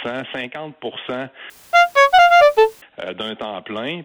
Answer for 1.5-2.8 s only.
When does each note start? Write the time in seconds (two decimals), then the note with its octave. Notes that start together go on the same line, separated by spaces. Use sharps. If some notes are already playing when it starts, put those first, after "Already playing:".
1.74 F5
1.96 C#5
2.14 F#5
2.18 F5
2.31 F5
2.41 D5
2.58 A4